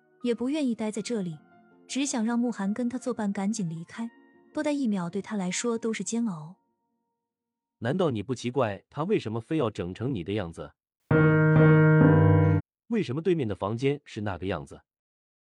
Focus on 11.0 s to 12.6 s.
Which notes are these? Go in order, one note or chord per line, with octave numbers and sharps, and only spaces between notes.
D#3
D#3
G2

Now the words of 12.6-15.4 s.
为什么对面的房间是那个样子？